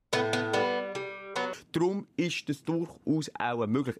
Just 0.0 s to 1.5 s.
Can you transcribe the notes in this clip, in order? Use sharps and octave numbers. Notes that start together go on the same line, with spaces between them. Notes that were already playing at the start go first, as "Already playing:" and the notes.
A2 B3
B3
G3 B3
G3
F#3 B3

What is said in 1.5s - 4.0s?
Darum ist das durchaus auch möglich.